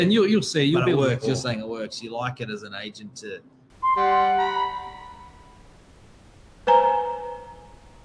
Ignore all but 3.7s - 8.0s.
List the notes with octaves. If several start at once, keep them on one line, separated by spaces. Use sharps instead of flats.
C6
G3 F#5
A#5 B5
B4 C5 G#5 A#5